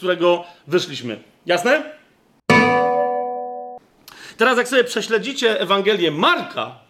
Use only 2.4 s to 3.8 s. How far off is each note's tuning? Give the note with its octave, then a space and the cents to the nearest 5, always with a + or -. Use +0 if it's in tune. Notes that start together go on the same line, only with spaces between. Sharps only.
B3 +0 D5 -25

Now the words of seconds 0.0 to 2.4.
którego wyszliśmy. Jasne?